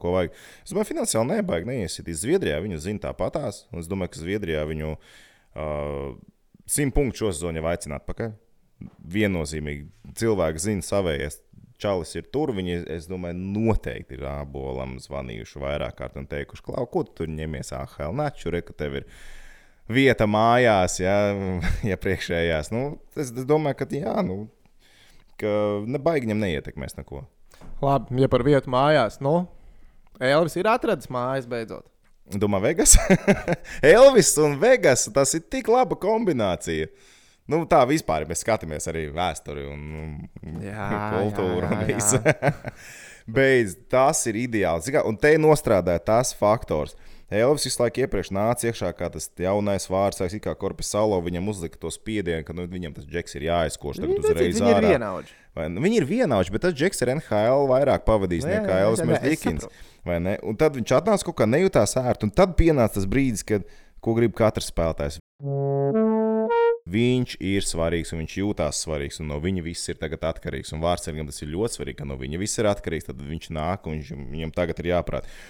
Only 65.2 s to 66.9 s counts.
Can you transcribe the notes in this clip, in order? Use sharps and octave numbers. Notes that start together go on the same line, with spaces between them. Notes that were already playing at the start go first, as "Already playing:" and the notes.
C#3
A3
A#4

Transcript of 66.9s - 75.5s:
Viņš ir svarīgs un viņš jūtās svarīgs. Un no viņa viss ir tagad atkarīgs. Un vārdsargam tas ir ļoti svarīgi, ka no viņa viss ir atkarīgs. Tad viņš nāk un viņš, viņam tagad ir jāprāt.